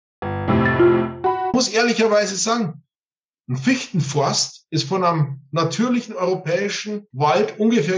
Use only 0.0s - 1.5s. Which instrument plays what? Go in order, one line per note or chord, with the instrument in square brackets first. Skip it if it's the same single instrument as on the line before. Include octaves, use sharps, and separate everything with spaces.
[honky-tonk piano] G1
F2 A2 C3
[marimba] A6
F4
[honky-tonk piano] F#4 B5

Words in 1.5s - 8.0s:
muss ehrlicherweise sagen, ein Fichtenforst ist von einem natürlichen europäischen Wald ungefähr